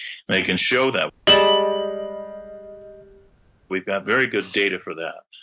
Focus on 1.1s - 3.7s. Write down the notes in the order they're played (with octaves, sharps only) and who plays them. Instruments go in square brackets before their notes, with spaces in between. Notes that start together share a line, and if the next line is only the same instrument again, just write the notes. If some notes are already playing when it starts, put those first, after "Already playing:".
[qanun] G3 G#3 A5 [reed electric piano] D#5 [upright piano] F#7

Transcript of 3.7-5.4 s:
We've got very good data for that